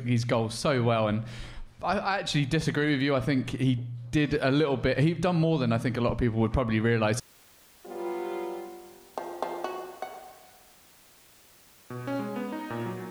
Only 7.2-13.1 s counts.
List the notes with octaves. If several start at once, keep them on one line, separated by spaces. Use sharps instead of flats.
F#3 G3 B3 F4 G4
F3
F3
F#4
F#5
B2
C#4
G#3
B3
D#4
A#2
F#3